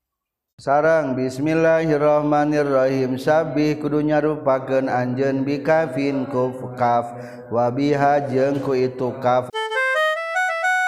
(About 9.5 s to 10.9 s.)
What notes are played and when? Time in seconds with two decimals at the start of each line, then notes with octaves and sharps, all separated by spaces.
9.54 A4
9.70 A4
9.75 C5
9.95 D#5
10.16 E5
10.35 F#5
10.48 E5
10.63 F#5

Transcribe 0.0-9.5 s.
sarang Bismillahirrohmanirrohim Sabih kudunya rupaken Anjen bikafin kufkaf wabiha jengku itu kaf.